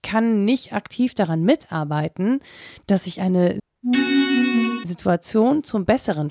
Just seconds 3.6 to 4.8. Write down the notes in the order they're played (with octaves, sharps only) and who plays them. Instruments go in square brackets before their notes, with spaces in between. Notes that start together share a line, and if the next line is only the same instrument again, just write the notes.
[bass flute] B3
[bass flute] C#4 [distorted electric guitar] F#4
[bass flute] C#4
B3
A#3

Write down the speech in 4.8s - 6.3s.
Situation zum Besseren